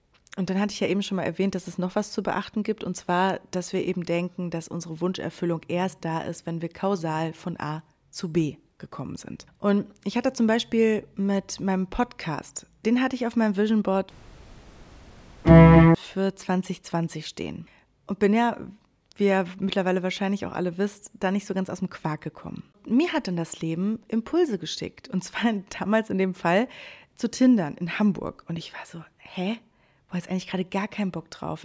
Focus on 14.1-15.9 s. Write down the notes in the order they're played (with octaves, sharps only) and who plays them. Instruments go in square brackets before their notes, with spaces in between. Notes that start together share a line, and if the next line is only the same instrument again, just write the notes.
[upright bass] C#2 C#3 [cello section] E3